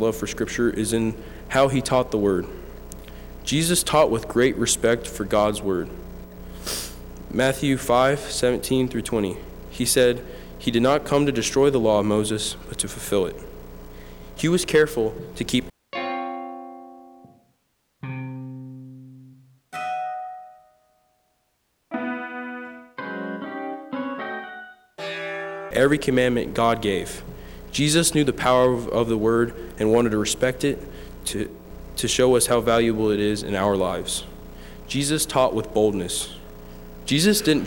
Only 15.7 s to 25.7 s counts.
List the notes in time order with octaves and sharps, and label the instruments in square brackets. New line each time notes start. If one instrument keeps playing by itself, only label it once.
[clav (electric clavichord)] C4 F4 C#5
[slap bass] C3
[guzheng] D#5 E5 F#5
[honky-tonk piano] B3 E4
[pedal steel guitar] F#3 G#3 C#4 B4 C5
C#4 D#4 G4
C4 C#4 B4 C#5
A3 F#4 D#5 E5 G5
F#5
[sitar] E3 G3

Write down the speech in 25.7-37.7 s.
every commandment God gave. Jesus knew the power of, of the Word and wanted to respect it to, to show us how valuable it is in our lives. Jesus taught with boldness. Jesus didn't